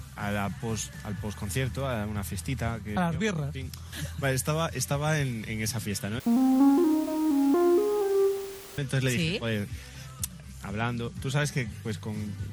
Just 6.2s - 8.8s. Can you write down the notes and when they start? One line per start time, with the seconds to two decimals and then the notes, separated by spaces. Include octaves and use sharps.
6.26 A#3
6.36 C4
6.60 C#4
6.78 F4
6.84 D#4
7.07 D#4
7.31 C#4
7.54 F4
7.78 G#4
8.01 G4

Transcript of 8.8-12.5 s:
Entonces le dije, Sí. joder, hablando, tú sabes que pues con